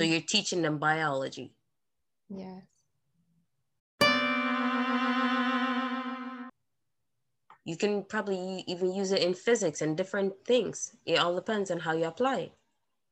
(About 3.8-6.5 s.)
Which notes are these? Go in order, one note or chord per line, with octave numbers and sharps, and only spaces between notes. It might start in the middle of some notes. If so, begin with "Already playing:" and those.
B3 C4 D5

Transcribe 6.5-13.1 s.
You can probably even use it in physics and different things. It all depends on how you apply it.